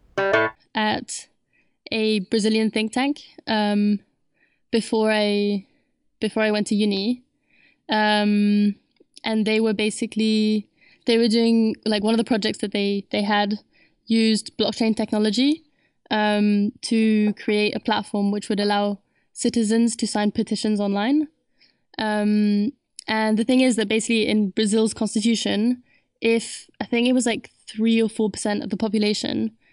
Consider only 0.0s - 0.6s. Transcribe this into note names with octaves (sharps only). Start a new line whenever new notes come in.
G3
A2 A3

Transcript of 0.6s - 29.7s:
at a Brazilian think tank um, before I before I went to uni, um, and they were basically they were doing like one of the projects that they they had used blockchain technology um, to create a platform which would allow citizens to sign petitions online. Um, and the thing is that basically in Brazil's constitution, if I think it was like three or four percent of the population